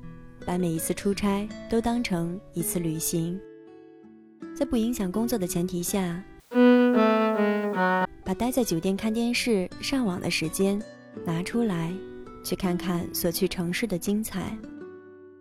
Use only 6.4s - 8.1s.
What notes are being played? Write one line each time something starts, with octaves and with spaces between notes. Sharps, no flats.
B3
A3
G#3
F#3